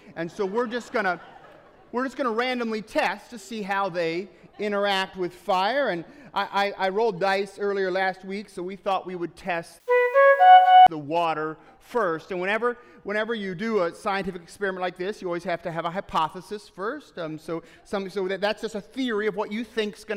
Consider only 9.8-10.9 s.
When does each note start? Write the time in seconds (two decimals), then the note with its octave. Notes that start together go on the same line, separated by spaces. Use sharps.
9.88 B4
10.13 C#5
10.39 F#5
10.65 F#5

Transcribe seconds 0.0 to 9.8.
And so we're just going to we're just going to randomly test to see how they interact with fire. And I, I, I, rolled dice earlier last week, so we thought we would test